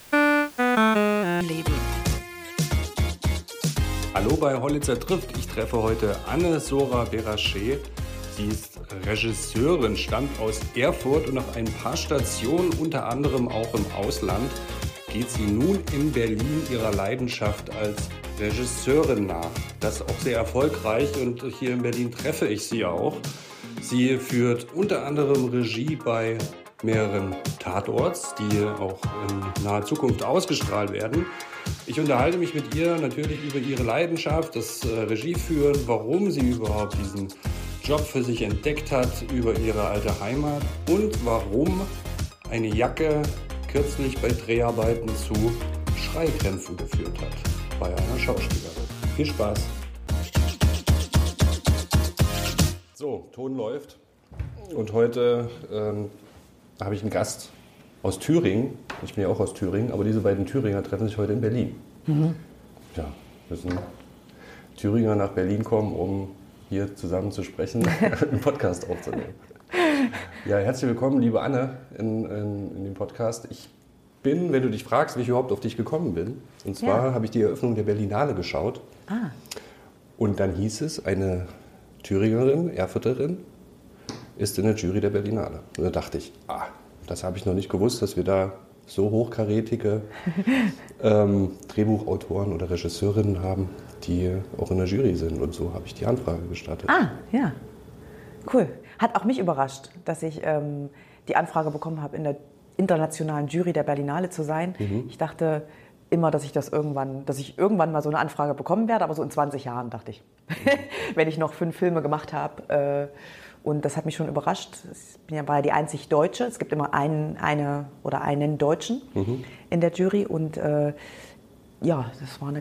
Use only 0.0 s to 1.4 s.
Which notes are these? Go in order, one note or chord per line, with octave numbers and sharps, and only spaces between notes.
D4
B3
A3
G#3
F3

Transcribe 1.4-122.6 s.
Leben. Hallo bei Hollitzer trifft. Ich treffe heute Anne-Sora Berachet. Sie ist Regisseurin, stammt aus Erfurt und nach ein paar Stationen, unter anderem auch im Ausland, geht sie nun in Berlin ihrer Leidenschaft als Regisseurin nach. Das auch sehr erfolgreich und hier in Berlin treffe ich sie auch. Sie führt unter anderem Regie bei mehreren Tatorts, die auch in naher Zukunft ausgestrahlt werden. Ich unterhalte mich mit ihr natürlich über ihre Leidenschaft, das äh, Regieführen, warum sie überhaupt diesen Job für sich entdeckt hat, über ihre alte Heimat und warum eine Jacke kürzlich bei Dreharbeiten zu Schreikrämpfen geführt hat bei einer Schauspielerin. Viel Spaß! So, Ton läuft. Und heute ähm, habe ich einen Gast aus Thüringen. Ich bin ja auch aus Thüringen, aber diese beiden Thüringer treffen sich heute in Berlin. Mhm. Ja, müssen Thüringer nach Berlin kommen, um hier zusammen zu sprechen, einen Podcast aufzunehmen. Ja, herzlich willkommen, liebe Anne, in, in, in, dem Podcast. Ich bin, wenn du dich fragst, wie ich überhaupt auf dich gekommen bin, und zwar ja. habe ich die Eröffnung der Berlinale geschaut. Ah. Und dann hieß es, eine Thüringerin, Erfurterin, ist in der Jury der Berlinale. Und da dachte ich, ah, das habe ich noch nicht gewusst, dass wir da so hochkarätige ähm, Drehbuchautoren oder Regisseurinnen haben, die auch in der Jury sind. Und so habe ich die Anfrage gestartet. Ah, ja. Cool. Hat auch mich überrascht, dass ich ähm, die Anfrage bekommen habe, in der internationalen Jury der Berlinale zu sein. Mhm. Ich dachte, immer, dass ich das irgendwann, dass ich irgendwann mal so eine Anfrage bekommen werde, aber so in 20 Jahren dachte ich, wenn ich noch fünf Filme gemacht habe. Äh, und das hat mich schon überrascht. Ich bin ja, war ja die einzig Deutsche. Es gibt immer einen, eine oder einen Deutschen mhm. in der Jury. Und äh, ja, das war eine